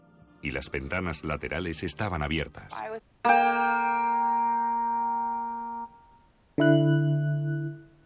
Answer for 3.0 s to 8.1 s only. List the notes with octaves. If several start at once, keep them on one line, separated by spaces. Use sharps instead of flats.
A#3 G5
D3 E4 F#6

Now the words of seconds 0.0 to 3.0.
y las ventanas laterales estaban abiertas.